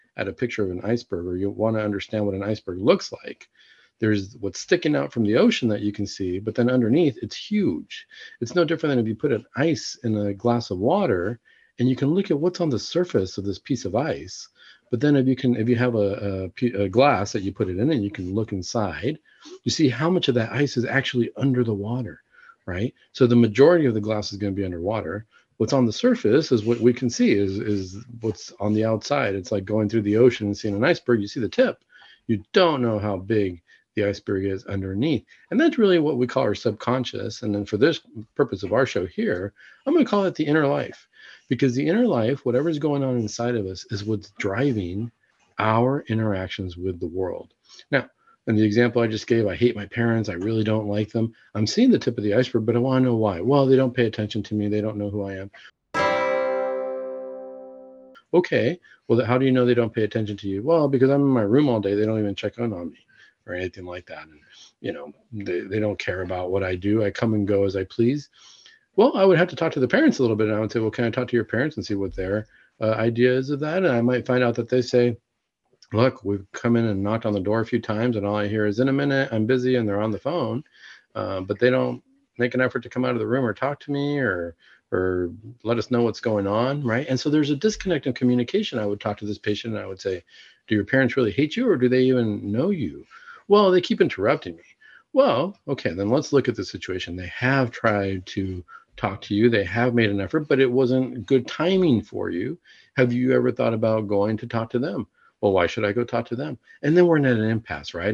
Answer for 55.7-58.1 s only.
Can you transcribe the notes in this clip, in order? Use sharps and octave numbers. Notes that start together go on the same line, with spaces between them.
G3 C4 E4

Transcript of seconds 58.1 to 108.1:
Okay. Well, how do you know they don't pay attention to you? Well, because I'm in my room all day. They don't even check in on me or anything like that. And you know they, they don't care about what i do i come and go as i please well i would have to talk to the parents a little bit and i would say well can i talk to your parents and see what their uh, idea is of that and i might find out that they say look we've come in and knocked on the door a few times and all i hear is in a minute i'm busy and they're on the phone uh, but they don't make an effort to come out of the room or talk to me or or let us know what's going on, right? And so there's a disconnect in communication. I would talk to this patient and I would say, Do your parents really hate you or do they even know you? Well, they keep interrupting me. Well, okay, then let's look at the situation. They have tried to talk to you, they have made an effort, but it wasn't good timing for you. Have you ever thought about going to talk to them? well, why should I go talk to them? And then we're in an impasse, right?